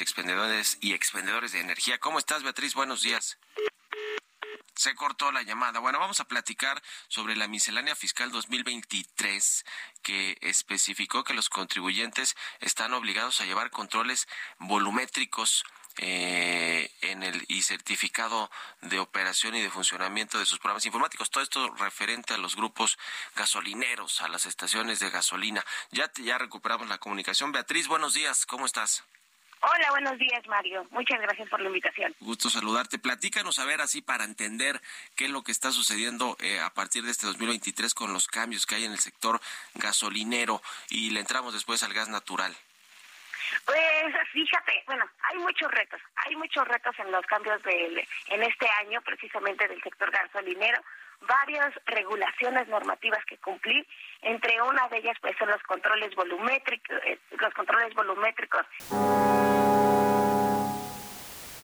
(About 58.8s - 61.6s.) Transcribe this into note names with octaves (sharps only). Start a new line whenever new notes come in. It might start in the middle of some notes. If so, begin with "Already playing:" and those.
G#2 C#3 G3 B3 F#5 G#5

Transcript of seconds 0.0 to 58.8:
y Expendedores y Expendedores de Energía. ¿Cómo estás, Beatriz? Buenos días. Se cortó la llamada. Bueno, vamos a platicar sobre la miscelánea fiscal 2023 que especificó que los contribuyentes están obligados a llevar controles volumétricos eh, en el y certificado de operación y de funcionamiento de sus programas informáticos. Todo esto referente a los grupos gasolineros, a las estaciones de gasolina. Ya, ya recuperamos la comunicación. Beatriz, buenos días. ¿Cómo estás? Hola, buenos días, Mario. Muchas gracias por la invitación. Gusto saludarte. Platícanos a ver así para entender qué es lo que está sucediendo eh, a partir de este 2023 con los cambios que hay en el sector gasolinero y le entramos después al gas natural. Pues fíjate, bueno, hay muchos retos, hay muchos retos en los cambios del, en este año precisamente del sector gasolinero, varias regulaciones normativas que cumplir, entre una de ellas pues son los controles volumétricos, eh, los controles volumétricos,